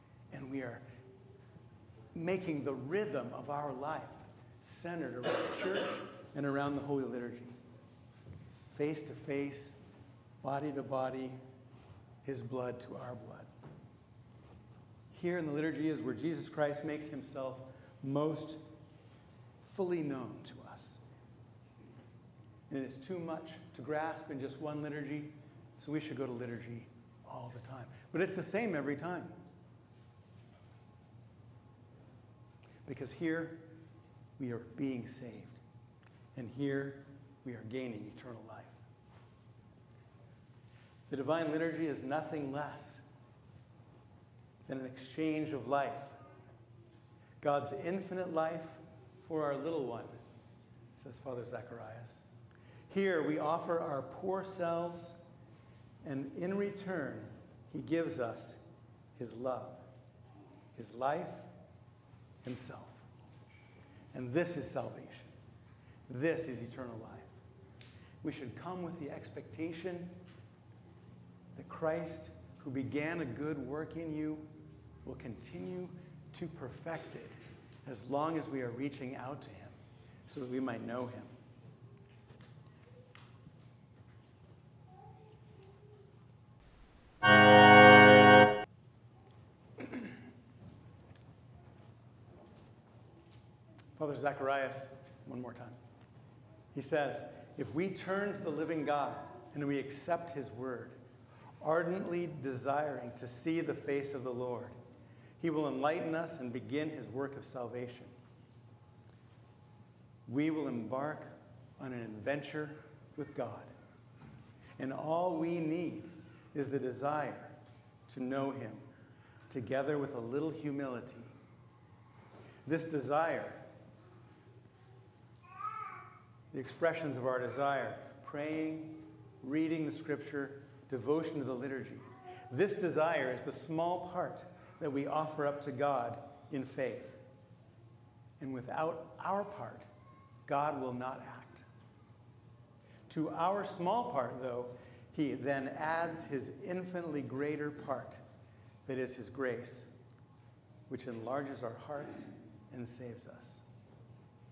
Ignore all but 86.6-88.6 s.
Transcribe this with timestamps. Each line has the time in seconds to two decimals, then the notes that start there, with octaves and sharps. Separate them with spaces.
87.23 G#2 C3 F#5 A#5 C#6 G6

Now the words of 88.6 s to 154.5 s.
Father Zacharias, one more time. He says, If we turn to the living God and we accept his word, ardently desiring to see the face of the Lord, he will enlighten us and begin his work of salvation. We will embark on an adventure with God. And all we need is the desire to know him, together with a little humility. This desire the expressions of our desire praying, reading the scripture, devotion to the liturgy. This desire is the small part that we offer up to God in faith. And without our part, God will not act. To our small part, though, he then adds his infinitely greater part, that is his grace, which enlarges our hearts and saves us.